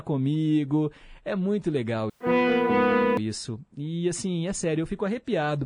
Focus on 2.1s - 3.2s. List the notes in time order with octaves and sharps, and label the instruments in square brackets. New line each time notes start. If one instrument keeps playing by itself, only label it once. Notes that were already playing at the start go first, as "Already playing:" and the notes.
[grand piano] F3 [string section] B3
[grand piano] A#3
[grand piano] G#2 [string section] B3
[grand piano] A#3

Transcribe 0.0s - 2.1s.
comigo. É muito legal